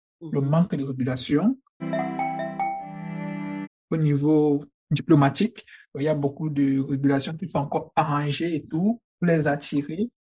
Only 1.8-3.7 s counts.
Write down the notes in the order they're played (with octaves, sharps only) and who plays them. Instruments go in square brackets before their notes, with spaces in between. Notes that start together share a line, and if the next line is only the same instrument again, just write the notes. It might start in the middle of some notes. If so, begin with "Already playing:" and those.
Already playing: [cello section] E3 G3 C4 E4
[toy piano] E5
F#5
G5
E5
G5
[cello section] E3 G3 D4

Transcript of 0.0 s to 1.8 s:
Le mhm. manque de régulation